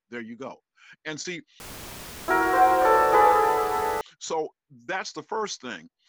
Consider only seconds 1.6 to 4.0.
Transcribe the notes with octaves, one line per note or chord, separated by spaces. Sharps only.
E4 F#4 A#4
F#4 C5
A4 B4 C#5 D5
G#4 A4 B4 D5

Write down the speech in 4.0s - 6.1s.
so that's the first thing.